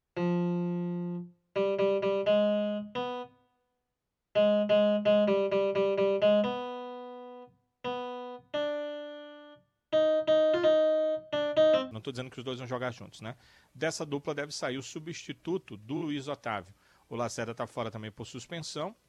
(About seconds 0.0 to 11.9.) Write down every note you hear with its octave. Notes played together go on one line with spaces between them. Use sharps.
F3
G3
G3
G3
G#3
B3
G#3
G#3
G#3
G3
G3
G3
G3
G#3
B3
B3
D4
D#4
D#4
F4
D#4
D4
D#4
C4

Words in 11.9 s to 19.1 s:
Não estou dizendo que os dois vão jogar juntos, né? Dessa dupla deve sair o substituto do Luiz Otávio. O Lacerda está fora também por suspensão.